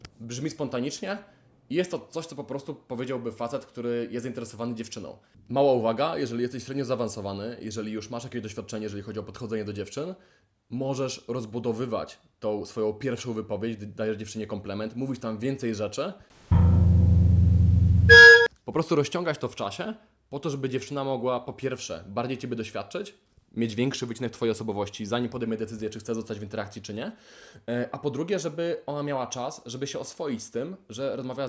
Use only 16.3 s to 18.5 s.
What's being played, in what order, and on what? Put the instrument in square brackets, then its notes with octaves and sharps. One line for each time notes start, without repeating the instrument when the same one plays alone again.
[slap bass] D1 F2 E3
[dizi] A#4 [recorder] G#6